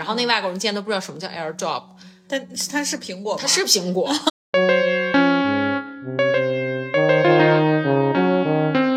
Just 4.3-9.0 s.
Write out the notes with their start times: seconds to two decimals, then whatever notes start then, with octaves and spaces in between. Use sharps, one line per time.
4.54 F#3 C#5
4.69 C5
4.84 F#3
5.14 F3 C#4
5.44 G#2
6.04 C3
6.19 C#5
6.34 C3 C5
6.94 D#3 C#5
7.09 C5
7.24 D#3 F4
7.39 D#4
7.85 C#3
8.15 F#3 C#4
8.45 D#3
8.75 C4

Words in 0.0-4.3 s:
然后那外国人竟然都不知道什么叫 AirDrop，但他是苹果，他是苹果。